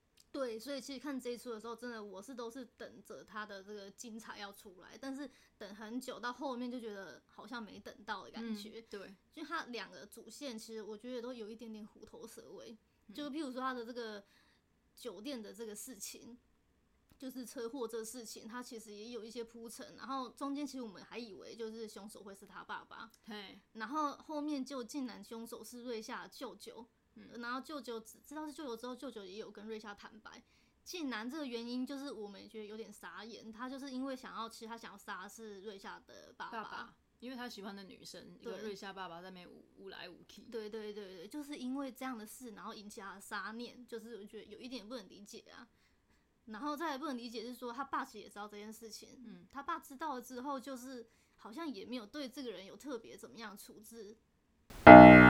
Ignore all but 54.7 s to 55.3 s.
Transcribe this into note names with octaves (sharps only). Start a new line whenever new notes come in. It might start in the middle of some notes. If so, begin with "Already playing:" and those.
B1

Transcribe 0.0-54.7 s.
对，所以其实看这一出的时候，真的我是都是等着他的这个精彩要出来，但是等很久到后面就觉得好像没等到的感觉。嗯、对，就他两个主线其实我觉得都有一点点虎头蛇尾，就譬如说他的这个酒店的这个事情，就是车祸这个事情，他其实也有一些铺陈，然后中间其实我们还以为就是凶手会是他爸爸，对，然后后面就竟然凶手是瑞夏的舅舅。嗯、然后舅舅只知道是舅舅之后，舅舅也有跟瑞夏坦白，竟然这个原因就是我们也觉得有点傻眼，他就是因为想要，其实他想要杀的是瑞夏的爸爸，爸爸，因为他喜欢的女生，一个瑞夏爸爸在那边舞舞来舞去，对对对对，就是因为这样的事，然后引起他的杀念，就是我觉得有一点不能理解啊。然后再也不能理解是说他爸其实也知道这件事情，嗯，他爸知道了之后就是好像也没有对这个人有特别怎么样处置。